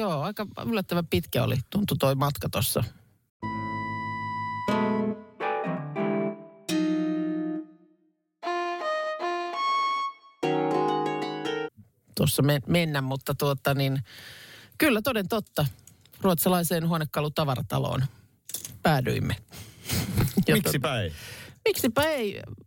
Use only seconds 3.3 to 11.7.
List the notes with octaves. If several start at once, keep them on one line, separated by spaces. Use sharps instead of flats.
G#1 A2 B5
F#2 B2 G#3 A3
F#4 A4 B4 D5 G5 G#5
E3 F#3 C4 D#5
D3
D3 E3 G3 G#3 E4 G4
F3 F#3 D#4 F4
F4
D#5
F4
C#6
D#3 F#3 C#4 C#5
G#3 F#4
F#5
C#5
F#5 B5
A4 A#4 G5